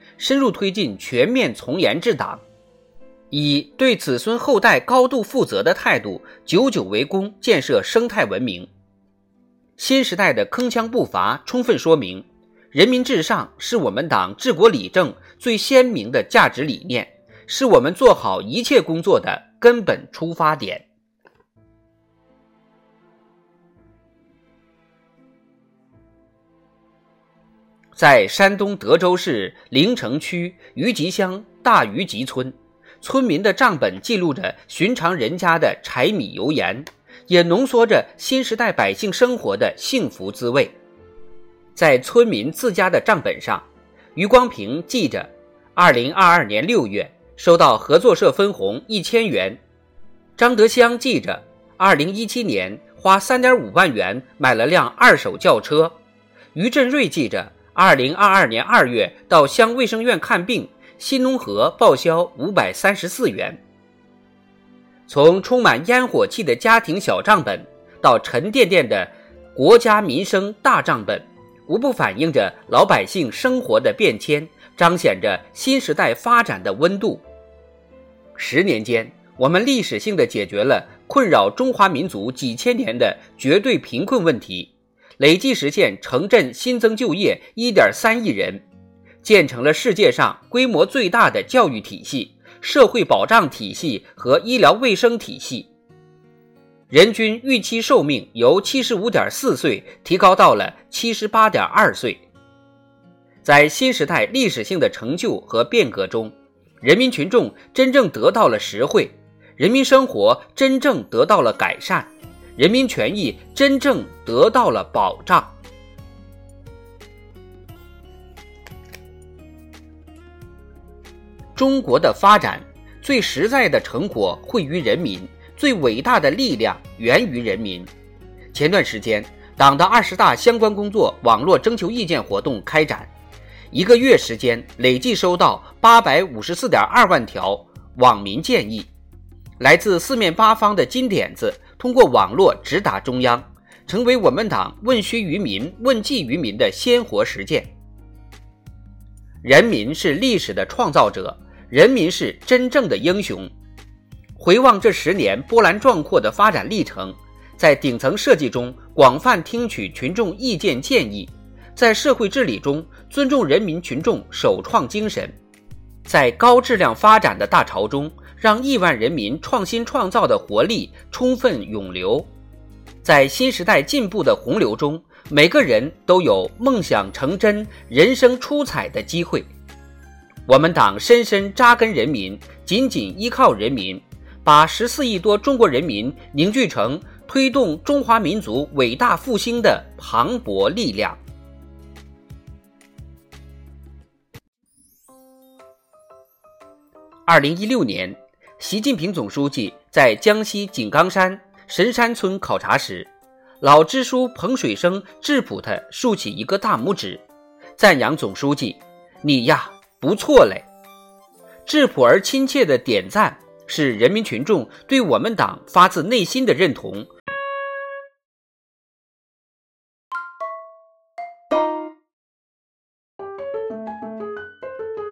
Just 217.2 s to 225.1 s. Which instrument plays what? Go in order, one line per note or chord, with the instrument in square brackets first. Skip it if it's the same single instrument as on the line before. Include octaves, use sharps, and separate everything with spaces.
[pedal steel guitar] C#5
[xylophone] C6 F6
E5 C#6
F5
[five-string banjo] D#4 F4 D#5 [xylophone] A#5 B5 D6
[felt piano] G4
C#5
A4
A3
G#5
A3
G#4
F#6
C5
A4
G#4